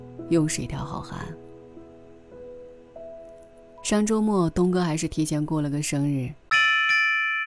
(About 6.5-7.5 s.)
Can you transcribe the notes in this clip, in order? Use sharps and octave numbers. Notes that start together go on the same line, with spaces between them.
E6 A6 D7 D#7 F#7
A6 D7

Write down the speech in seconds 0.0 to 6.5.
又是一条好汉。上周末，东哥还是提前过了个生日，